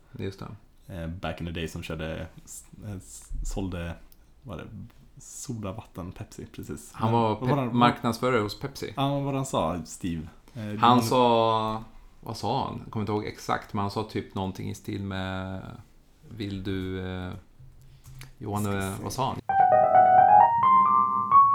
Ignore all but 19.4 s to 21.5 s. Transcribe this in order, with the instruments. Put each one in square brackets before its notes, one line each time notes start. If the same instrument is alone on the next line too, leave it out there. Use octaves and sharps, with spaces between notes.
[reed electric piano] G5
F#5
D#5
E5
F#5
F#5
G5
G#5
A#5
C6
D6
C#6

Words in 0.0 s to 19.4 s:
just det. Eh, back in the day som körde, eh, sålde, vad var det, soda, vatten, Pepsi, precis. Han var pe- han- marknadsförare hos Pepsi. Ja, vad var han sa, Steve? Eh, Han sa... Vad sa han? Jag kommer inte ihåg exakt, men han sa typ någonting i stil med... Vill du... Eh, you wanna, vad sa han?